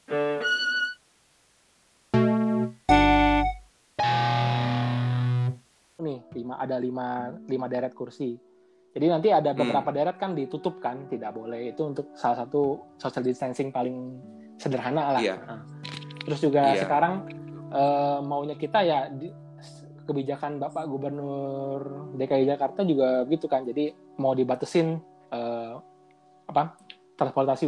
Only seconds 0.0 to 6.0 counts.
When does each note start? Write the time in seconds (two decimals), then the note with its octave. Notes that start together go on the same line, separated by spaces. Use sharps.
0.11 D3
0.43 F#6
2.14 B2 A3
2.89 G1 D4 F#5
4.00 B2 G#5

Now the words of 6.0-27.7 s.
nih lima ada lima lima deret kursi jadi nanti ada Hmm. beberapa deret kan ditutup kan tidak boleh itu untuk salah satu social distancing paling sederhana lah Iya. Nah. terus juga Iya. sekarang eh, maunya kita ya di- kebijakan Bapak Gubernur DKI Jakarta juga gitu kan jadi mau dibatesin eh, apa transportasi